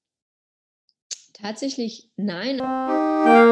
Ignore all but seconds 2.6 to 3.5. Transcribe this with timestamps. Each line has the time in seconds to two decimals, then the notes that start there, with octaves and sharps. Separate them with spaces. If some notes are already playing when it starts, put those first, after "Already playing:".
Already playing: C4
2.87 D#4 G4
3.25 A#3 G5
3.34 F5